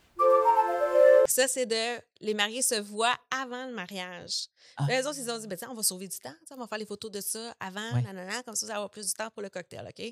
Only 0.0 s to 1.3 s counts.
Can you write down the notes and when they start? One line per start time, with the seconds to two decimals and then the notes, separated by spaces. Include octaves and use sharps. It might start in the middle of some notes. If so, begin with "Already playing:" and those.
0.18 F4 A4 C5 D6
0.30 D6
0.43 A#5
0.56 A5
0.68 F5
0.80 D5
0.93 D5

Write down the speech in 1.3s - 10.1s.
Ça, c'est de. Les mariés se voient avant le mariage. Ah. Là, les autres, ils ont dit, ben, tiens, on va sauver du temps, on va faire les photos de ça avant, Ouais. nanana, comme ça, ça va avoir plus du temps pour le cocktail, OK?